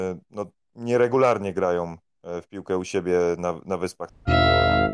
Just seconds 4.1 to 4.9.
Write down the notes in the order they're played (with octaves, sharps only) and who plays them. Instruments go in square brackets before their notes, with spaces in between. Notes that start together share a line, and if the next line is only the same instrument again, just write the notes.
[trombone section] G#1 [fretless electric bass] E2 B2 D4 [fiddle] E5 [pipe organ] F5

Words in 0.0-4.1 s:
no, nieregularnie grają w piłkę u siebie na, na wyspach.